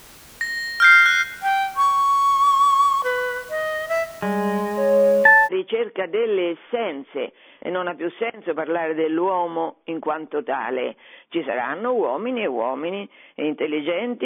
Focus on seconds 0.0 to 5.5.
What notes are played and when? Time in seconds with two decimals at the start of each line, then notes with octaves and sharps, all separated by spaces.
0.41 A#6
0.80 F6 G6 C7
1.06 F#6
1.43 G5
1.76 C#6
3.04 B4
3.50 D#5
3.88 E5
4.22 G3 G#3
4.77 C#5
5.25 A5